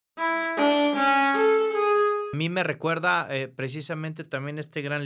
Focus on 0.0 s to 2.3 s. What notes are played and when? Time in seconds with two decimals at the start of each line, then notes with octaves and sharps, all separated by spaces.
0.18 E4
0.57 D4
0.96 C#4
1.35 A4
1.73 G#4